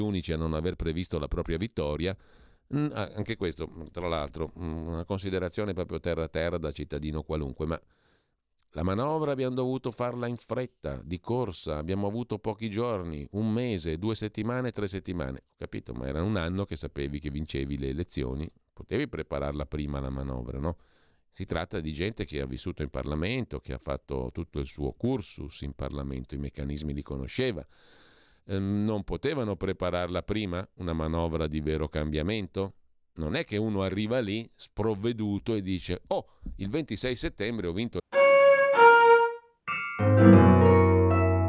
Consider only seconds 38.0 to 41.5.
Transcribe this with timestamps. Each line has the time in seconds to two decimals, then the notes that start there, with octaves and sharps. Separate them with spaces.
38.13 C#5
38.73 A#4
39.67 D6 F6 C7 C#7 D#7 E7
39.99 G#2 C4
40.17 G3 A#3 B3 E4 G4
40.32 F#2 B2
40.61 A#4 C#5
41.10 E5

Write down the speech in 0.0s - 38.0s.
unici a non aver previsto la propria vittoria, anche questo, tra l'altro, una considerazione proprio terra terra da cittadino qualunque, ma la manovra abbiamo dovuto farla in fretta, di corsa, abbiamo avuto pochi giorni, un mese, due settimane, tre settimane. Ho capito, ma era un anno che sapevi che vincevi le elezioni, potevi prepararla prima la manovra, no? Si tratta di gente che ha vissuto in Parlamento, che ha fatto tutto il suo cursus in Parlamento, i meccanismi li conosceva. Ehm, non potevano prepararla prima una manovra di vero cambiamento? Non è che uno arriva lì sprovveduto e dice oh, il 26 settembre ho vinto